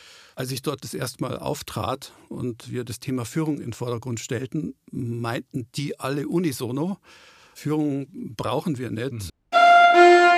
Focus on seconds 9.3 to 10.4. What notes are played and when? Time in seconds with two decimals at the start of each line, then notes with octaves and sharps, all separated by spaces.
9.53 F5
9.95 F4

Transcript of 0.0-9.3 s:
Als ich dort das erste Mal auftrat und wir das Thema Führung in den Vordergrund stellten, meinten die alle unisono, Führung brauchen wir nicht.